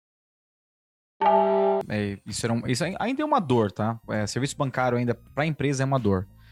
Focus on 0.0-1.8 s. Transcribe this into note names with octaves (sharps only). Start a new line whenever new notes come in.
G3 G4 E5 G#5 A5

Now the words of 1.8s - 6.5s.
É, isso, era um- isso ai- ainda é uma dor, tá? É, serviço bancário ainda para empresa é uma dor.